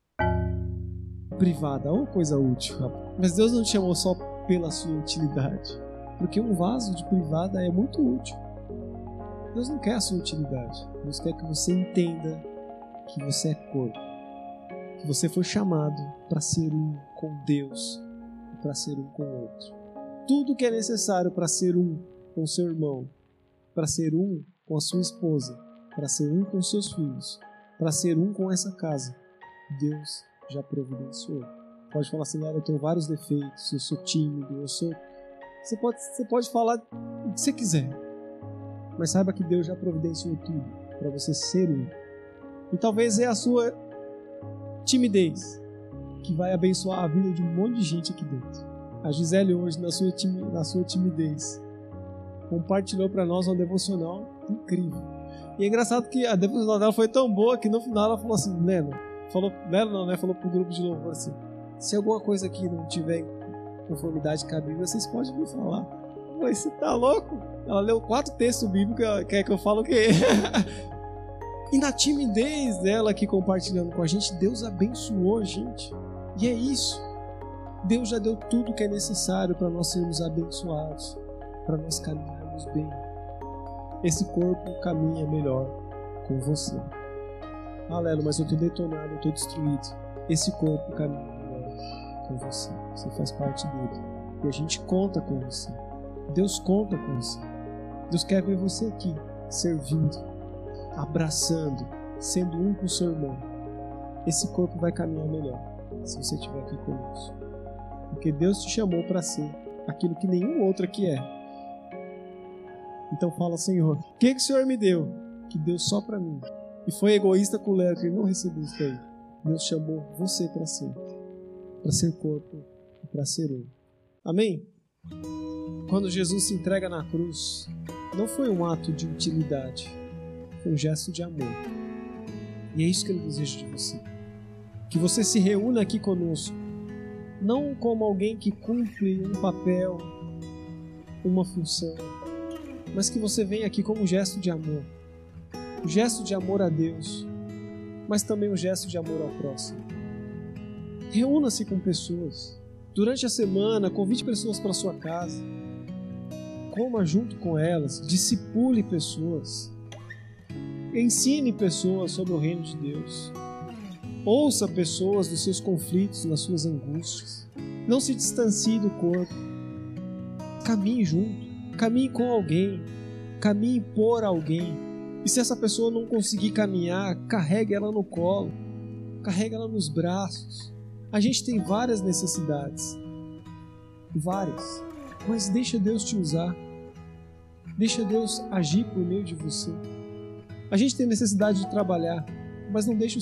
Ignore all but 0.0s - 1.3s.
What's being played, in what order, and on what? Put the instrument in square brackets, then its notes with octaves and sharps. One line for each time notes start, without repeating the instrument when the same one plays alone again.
[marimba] D#2 G#2 F3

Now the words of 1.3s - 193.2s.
privada, uma coisa útil. Mas Deus não te chamou só pela sua utilidade, porque um vaso de privada é muito útil. Deus não quer a sua utilidade. Deus quer que você entenda que você é corpo, que você foi chamado para ser um com Deus e para ser um com o outro tudo que é necessário para ser um com seu irmão, para ser um com a sua esposa, para ser um com seus filhos, para ser um com essa casa, Deus já providenciou. Pode falar assim, eu tenho vários defeitos, eu sou tímido, eu sou. Você pode, você pode falar o que você quiser, mas saiba que Deus já providenciou tudo para você ser um. E talvez é a sua timidez que vai abençoar a vida de um monte de gente aqui dentro. A Gisele hoje, na sua, na sua timidez, compartilhou para nós uma devocional incrível. E é engraçado que a devocional dela foi tão boa que no final ela falou assim, Leno, falou, Leno não, né? Falou pro grupo de louvor assim, se alguma coisa aqui não tiver conformidade com a Bíblia, vocês podem me falar. Mas você tá louco? Ela leu quatro textos bíblicos, quer que eu falo o quê? e na timidez dela aqui compartilhando com a gente, Deus abençoou a gente. E é isso. Deus já deu tudo o que é necessário para nós sermos abençoados, para nós caminharmos bem. Esse corpo caminha melhor com você. Ah, Lelo, mas eu estou detonado, eu estou destruído. Esse corpo caminha melhor com você. Você faz parte dele. E a gente conta com você. Deus conta com você. Deus quer ver você aqui, servindo, abraçando, sendo um com o seu irmão. Esse corpo vai caminhar melhor se você estiver aqui conosco. Porque Deus te chamou para ser aquilo que nenhum outro aqui é. Então fala, Senhor, o que, que o Senhor me deu? Que deu só para mim. E foi egoísta com o Léo que não recebeu isso aí. Deus chamou você para ser. Para ser corpo e para ser um. Amém? Quando Jesus se entrega na cruz, não foi um ato de utilidade, foi um gesto de amor. E é isso que ele deseja de você. Que você se reúna aqui conosco não como alguém que cumpre um papel, uma função, mas que você vem aqui como um gesto de amor. Um gesto de amor a Deus, mas também um gesto de amor ao próximo. Reúna-se com pessoas. Durante a semana, convide pessoas para sua casa. Coma junto com elas, discipule pessoas. Ensine pessoas sobre o reino de Deus. Ouça pessoas dos seus conflitos, das suas angústias. Não se distancie do corpo. Caminhe junto. Caminhe com alguém. Caminhe por alguém. E se essa pessoa não conseguir caminhar, carregue ela no colo. Carregue ela nos braços. A gente tem várias necessidades. Várias. Mas deixa Deus te usar. Deixa Deus agir por meio de você. A gente tem necessidade de trabalhar mas não deixe o